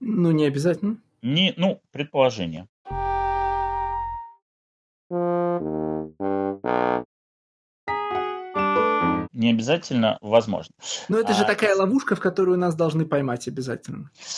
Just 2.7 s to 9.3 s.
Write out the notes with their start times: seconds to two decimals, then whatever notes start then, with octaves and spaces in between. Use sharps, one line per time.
2.91 F1 G4 A#5
5.11 F3
5.60 D#2
6.20 G2
6.64 B1
7.88 G#4 A#5 B6
8.11 F#4 F#5
8.55 G3 D4 E7
8.76 A3 B4
9.01 F2 G#2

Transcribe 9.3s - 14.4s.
Не обязательно, возможно. Но это же А, такая ловушка, в которую нас должны поймать обязательно.